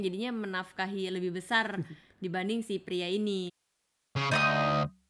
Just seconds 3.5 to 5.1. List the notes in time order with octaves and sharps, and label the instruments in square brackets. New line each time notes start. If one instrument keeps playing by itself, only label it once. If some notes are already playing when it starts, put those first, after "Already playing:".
[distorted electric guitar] C#3
[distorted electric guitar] D2 [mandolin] D#4 D#5 D#6